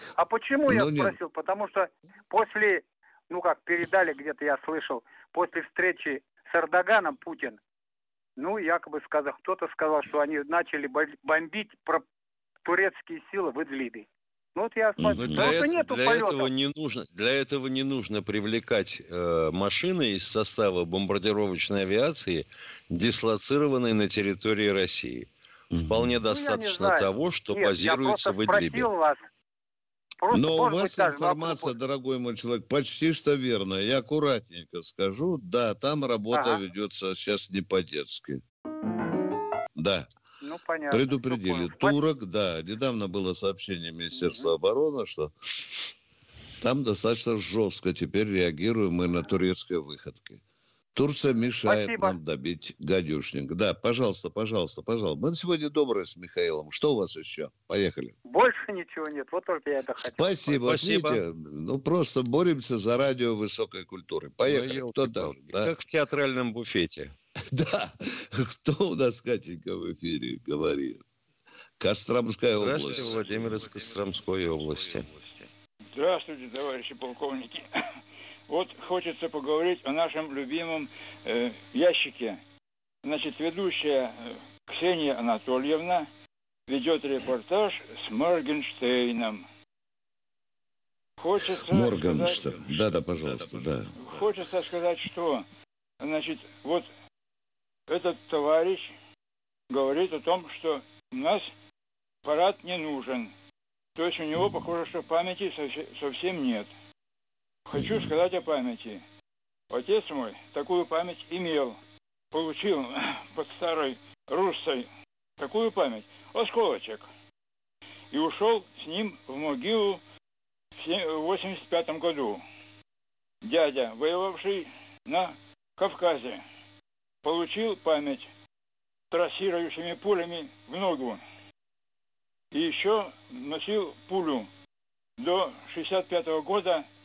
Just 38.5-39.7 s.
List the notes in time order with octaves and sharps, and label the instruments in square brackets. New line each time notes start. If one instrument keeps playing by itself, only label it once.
[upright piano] D#4
A2 F3
G1 E3
F#3 D4 D#4
G#4 A5
E5 F5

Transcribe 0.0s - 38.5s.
А почему я ну, спросил? Нет. Потому что после, ну как, передали где-то, я слышал, после встречи с Эрдоганом Путин ну, якобы сказал, кто-то сказал, что они начали бомбить про турецкие силы в Идлибе. Ну вот я смотрю, ну, для, это, нету для этого не нужно, для этого не нужно привлекать э, машины из состава бомбардировочной авиации, дислоцированной на территории России. Вполне ну, достаточно того, что Нет, базируется в Идлибе. Вас, Просто, Но у вас быть, информация, да, дорогой мой человек, почти что верная. Я аккуратненько скажу. Да, там работа ага. ведется сейчас не по-детски.